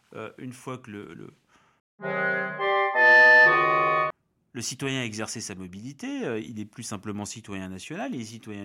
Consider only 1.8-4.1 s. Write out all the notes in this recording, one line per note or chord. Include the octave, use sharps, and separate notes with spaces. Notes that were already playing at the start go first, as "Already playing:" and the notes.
C3 D#3 F#3 G#3
G4 D5 C6
B3 F4 D#5 A5
C#2 D#3 F4 F#4 D#5